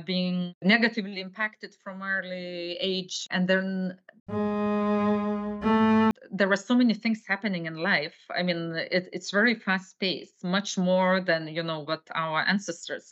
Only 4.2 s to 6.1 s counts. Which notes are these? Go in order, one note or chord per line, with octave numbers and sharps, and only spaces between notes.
G#3
A3